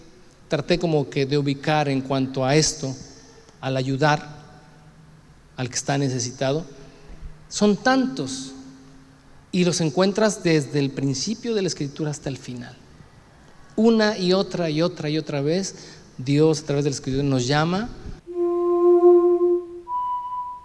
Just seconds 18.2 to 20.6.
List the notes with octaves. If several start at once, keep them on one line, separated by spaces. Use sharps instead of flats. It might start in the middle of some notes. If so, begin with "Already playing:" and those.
F4
B5